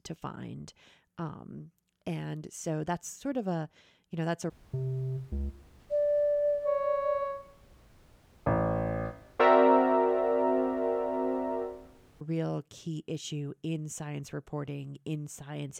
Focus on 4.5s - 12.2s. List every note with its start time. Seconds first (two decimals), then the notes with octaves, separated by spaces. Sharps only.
4.73 C3
5.32 C#2
5.90 D5
6.66 C#5
8.46 A1
9.39 C4 F#4 A#4 D5 E5 A#5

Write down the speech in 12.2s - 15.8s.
real key issue in science reporting, in science